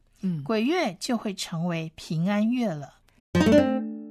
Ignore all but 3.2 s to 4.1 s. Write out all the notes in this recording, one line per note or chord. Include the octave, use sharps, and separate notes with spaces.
F3
D#4
A3
D4
C4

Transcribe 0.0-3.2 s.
嗯，鬼月就会成为平安月了。